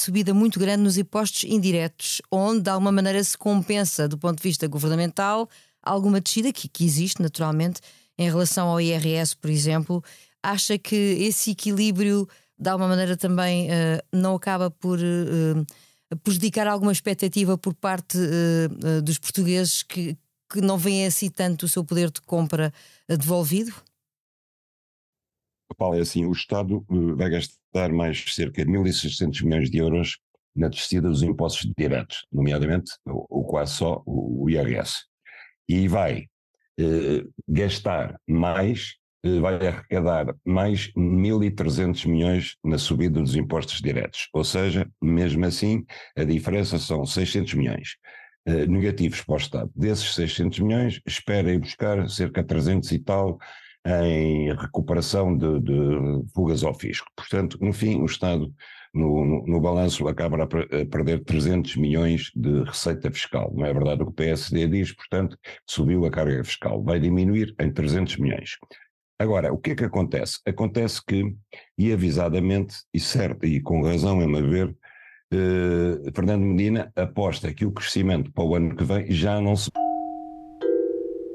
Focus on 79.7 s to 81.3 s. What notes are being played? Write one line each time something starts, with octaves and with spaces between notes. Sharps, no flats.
D#4 F5 F#5
E4 F4 G4 A#4 B4